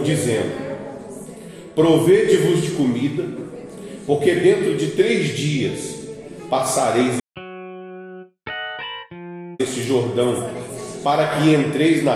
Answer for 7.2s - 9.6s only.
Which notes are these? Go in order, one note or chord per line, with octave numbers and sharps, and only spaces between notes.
F#3
A4 D#5 F#5
A#4 C5 A5 B5
F3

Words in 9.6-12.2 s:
este Jordão, para que entreis na